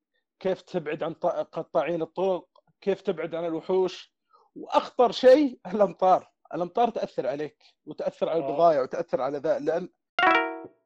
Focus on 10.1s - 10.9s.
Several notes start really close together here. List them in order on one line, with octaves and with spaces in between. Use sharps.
F5 F#4 E4 E5 A#4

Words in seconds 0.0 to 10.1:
كيف تبعد عن قطاعين الطرق كيف تبعد عن الوحوش. وأخطر شيء الأمطار. الأمطار تأثر عليك وتأثر على آه. البضائع وتأثر على ذا لأن